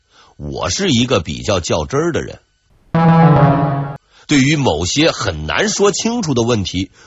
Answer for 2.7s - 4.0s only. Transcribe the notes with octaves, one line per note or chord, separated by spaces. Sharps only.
E3
E3
D3
C#3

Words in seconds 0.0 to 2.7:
我是一个比较较真儿的人，